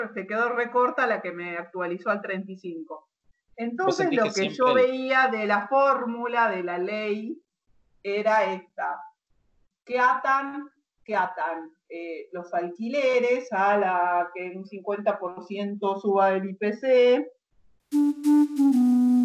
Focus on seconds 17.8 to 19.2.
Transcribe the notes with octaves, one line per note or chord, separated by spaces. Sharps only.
D4
D4
C#4
B3